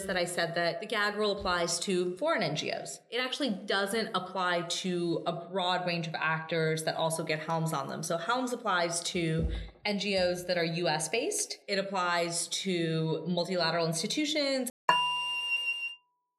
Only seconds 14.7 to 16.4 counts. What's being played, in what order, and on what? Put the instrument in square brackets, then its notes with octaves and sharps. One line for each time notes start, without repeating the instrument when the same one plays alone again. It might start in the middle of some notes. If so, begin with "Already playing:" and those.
[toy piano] B5 [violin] F7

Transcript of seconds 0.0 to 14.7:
that I said that the gag rule applies to foreign NGOs. It actually doesn't apply to a broad range of actors that also get Helms on them. So Helms applies to NGOs that are US based. It applies to multilateral institutions.